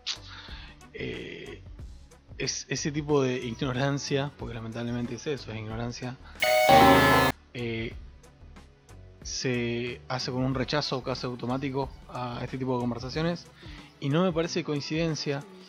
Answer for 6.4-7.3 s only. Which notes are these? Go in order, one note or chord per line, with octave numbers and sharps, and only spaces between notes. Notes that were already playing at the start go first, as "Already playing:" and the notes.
D#5 F#5
D#2 C3 C#5 G5
F#2
C#3 A3
B3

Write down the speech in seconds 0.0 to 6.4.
Eh, es, ese tipo de ignorancia, porque lamentablemente es eso, es ignorancia,